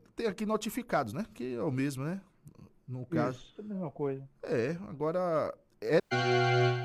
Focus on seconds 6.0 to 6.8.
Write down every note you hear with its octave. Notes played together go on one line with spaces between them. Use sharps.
B2 F#4 F5 G5 F#6 C7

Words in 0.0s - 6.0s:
tem aqui notificados, né? Que é o mesmo, né? No caso. Isso, é a mesma coisa. É, agora é